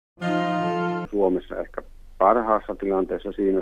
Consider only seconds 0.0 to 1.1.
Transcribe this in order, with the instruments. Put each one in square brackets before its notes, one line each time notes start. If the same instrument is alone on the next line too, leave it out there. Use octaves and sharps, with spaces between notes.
[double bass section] F3 [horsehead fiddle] D#4 D#5 [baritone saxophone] F4
[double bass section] F3 [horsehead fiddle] A4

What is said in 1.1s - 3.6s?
Suomessa ehkä parhaassa tilanteessa siinä